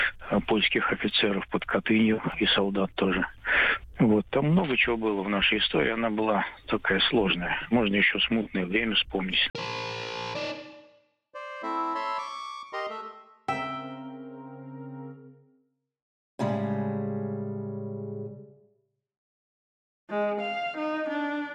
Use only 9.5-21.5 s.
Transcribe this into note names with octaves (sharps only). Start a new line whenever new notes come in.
A#4 C5
D#4 D5
C5 D5
A3 C4 E4 E5
C#5 E5 A5 B5 C6
C#6 D6
G4 A#4 D#5 A#5 C6
A3 E5
C#3 C4 A#4 E5 G5
A2 C#3 G3 G#3
G#3
F5
D#4
D4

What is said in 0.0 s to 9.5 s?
польских офицеров под Катынью и солдат тоже. Вот, там много чего было в нашей истории, она была такая сложная. Можно еще смутное время вспомнить.